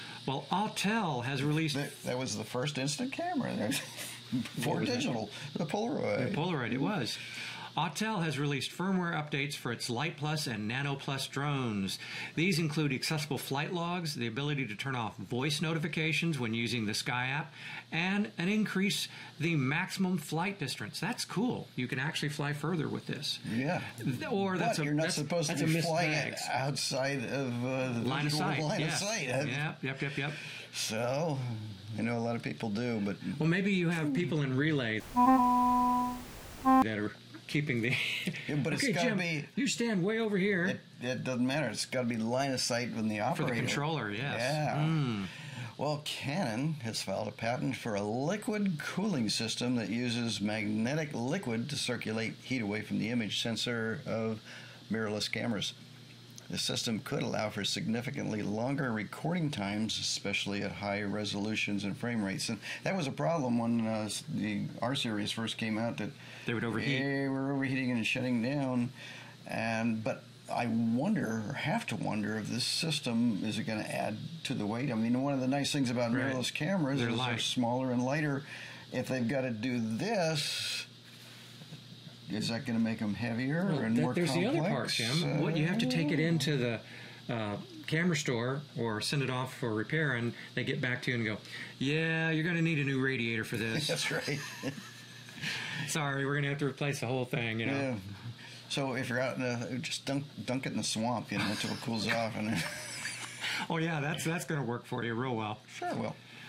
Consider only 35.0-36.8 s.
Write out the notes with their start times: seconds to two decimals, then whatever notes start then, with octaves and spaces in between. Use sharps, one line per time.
35.16 B3
35.26 C4
35.38 B3
36.65 C4